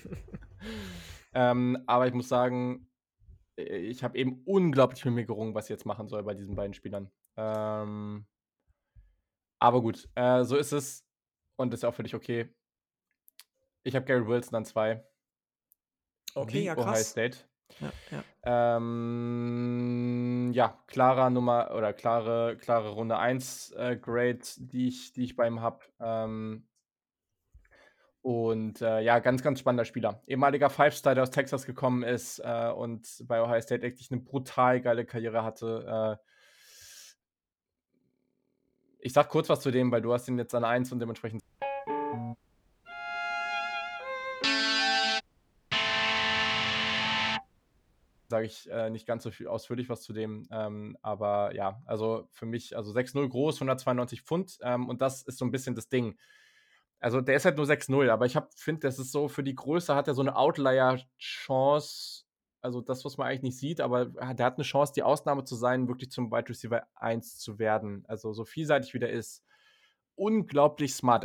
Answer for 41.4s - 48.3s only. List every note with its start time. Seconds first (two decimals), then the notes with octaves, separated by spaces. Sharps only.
41.62 C#5 G#5
41.87 D4 G#4 A4
42.12 A#2 F#5
42.91 F5 G#5
44.02 C5
44.44 A3 C#4
44.79 G5
45.72 A3 C4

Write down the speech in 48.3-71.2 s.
sage ich äh, nicht ganz so viel ausführlich was zu dem. Ähm, aber ja, also für mich, also 6-0 groß, 192 Pfund ähm, und das ist so ein bisschen das Ding. Also der ist halt nur 6-0, aber ich finde, das ist so, für die Größe hat er so eine Outlier-Chance, also das, was man eigentlich nicht sieht, aber der hat eine Chance, die Ausnahme zu sein, wirklich zum Wide Receiver 1 zu werden. Also so vielseitig wie der ist. Unglaublich smart.